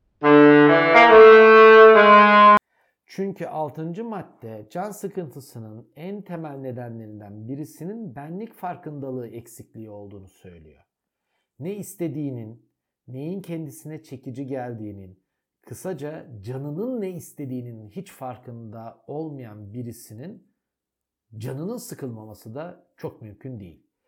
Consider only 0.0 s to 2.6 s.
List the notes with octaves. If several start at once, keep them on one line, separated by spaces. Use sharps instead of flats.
D3
E3
A#3
A3
G#3